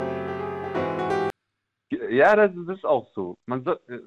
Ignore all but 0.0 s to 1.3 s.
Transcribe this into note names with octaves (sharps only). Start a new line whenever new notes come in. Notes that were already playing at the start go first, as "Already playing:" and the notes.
Already playing: F#2 C#3 F#3 A3 C4 G4
G4
G#4
G4
G#2 E3 G#3 C4 F#4
F#4
G4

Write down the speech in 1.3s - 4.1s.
Ja, das, ist auch so. Man soll,